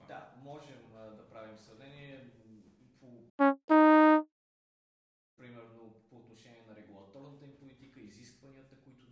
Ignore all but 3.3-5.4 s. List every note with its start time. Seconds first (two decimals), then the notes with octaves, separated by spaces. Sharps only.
3.40 C#4
3.71 D#4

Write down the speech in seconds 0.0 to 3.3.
банки? Да, можем да правим сравнение по,